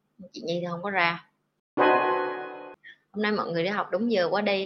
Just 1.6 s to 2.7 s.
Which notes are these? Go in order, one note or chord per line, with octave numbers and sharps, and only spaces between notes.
D4 F#4 B4 C5 D#5 G#5